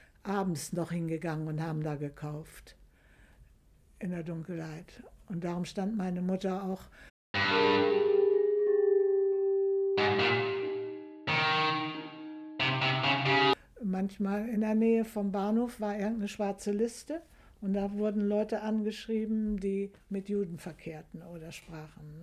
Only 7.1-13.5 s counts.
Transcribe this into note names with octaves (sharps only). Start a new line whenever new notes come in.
G2
A#4
G#4
G#4
G4
G#4
G#4
G#4
G4
G4
G4
G#2
A#2
D#4
D#3
D#4
C3
C3
C#3
C#3 G4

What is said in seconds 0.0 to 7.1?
abends noch hingegangen und haben da gekauft. In der Dunkelheit. Und darum stand meine Mutter auch